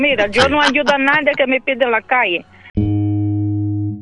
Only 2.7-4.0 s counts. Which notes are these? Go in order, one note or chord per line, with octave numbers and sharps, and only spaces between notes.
G#2